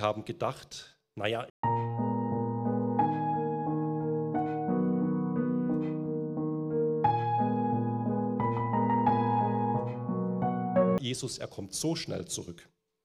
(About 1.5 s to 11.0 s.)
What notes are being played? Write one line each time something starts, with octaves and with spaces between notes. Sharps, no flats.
A#2 A#5
G#3 B3
A#2
G#3 B3
D#3 G#5
A#3
D#3
A#3
D#3 F#5
F#3 B3
D#3
F#3 B3
D#3
A#3
D#3
A#3
A#2 G#5
G#3 B3
A#2
G#3 B3
A#2 B5
B5
G#3 B3 A#5
A#5
A#2 G#5
G#3 B3
B2
F#3 A#3
B2 F#5
F#3 A#3 C#5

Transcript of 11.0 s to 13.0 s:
Jesus, er kommt so schnell zurück.